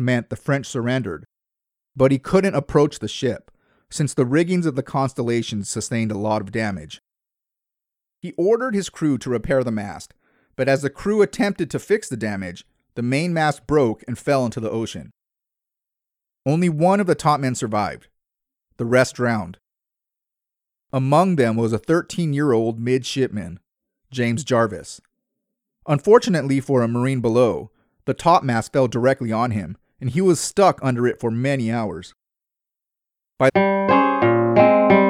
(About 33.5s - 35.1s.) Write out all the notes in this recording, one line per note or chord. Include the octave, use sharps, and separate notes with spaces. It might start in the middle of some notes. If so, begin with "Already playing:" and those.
G3
C#4 G#4 C5
A#2
G#3 C4
G3